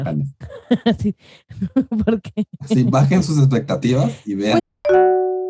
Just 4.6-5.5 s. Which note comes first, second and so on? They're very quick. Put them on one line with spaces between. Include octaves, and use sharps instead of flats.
D5 F#4 F#5